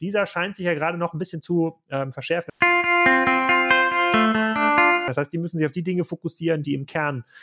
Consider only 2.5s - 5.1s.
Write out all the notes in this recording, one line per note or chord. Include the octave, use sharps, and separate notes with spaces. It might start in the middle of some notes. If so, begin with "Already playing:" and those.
F4
F4
C4
C4
F4
C5
F4
A3
A3
D4
F4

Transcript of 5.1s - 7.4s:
Das heißt, die müssen sich auf die Dinge fokussieren, die im Kern